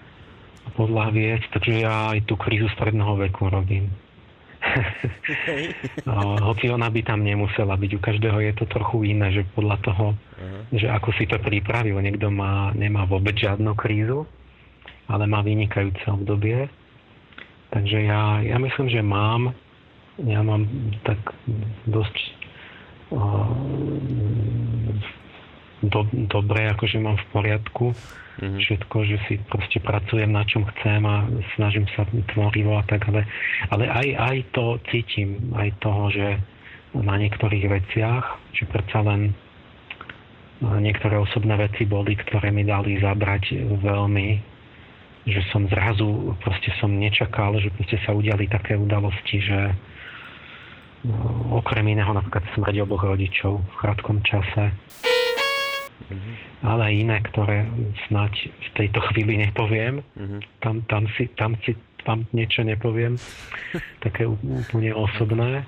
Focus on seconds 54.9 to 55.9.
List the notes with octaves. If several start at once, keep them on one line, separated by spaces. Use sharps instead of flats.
A#4 B4
C#5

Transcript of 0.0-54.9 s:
a podľa viec, takže ja aj tú krízu stredného veku robím. No, hoci ona by tam nemusela byť. U každého je to trochu iné, že podľa toho, uh-huh. že ako si to pripravil. Niekto má, nemá vôbec žiadnu krízu, ale má vynikajúce obdobie. Takže ja, ja myslím, že mám, ja mám tak dosť do, dobre, akože mám v poriadku mm-hmm. všetko, že si proste pracujem na čom chcem a snažím sa tvorivo a tak, ale, ale aj, aj to cítim, aj toho, že na niektorých veciach, že predsa len niektoré osobné veci boli, ktoré mi dali zabrať veľmi, že som zrazu, proste som nečakal, že proste sa udiali také udalosti, že okrem iného napríklad smrť oboch rodičov v krátkom čase,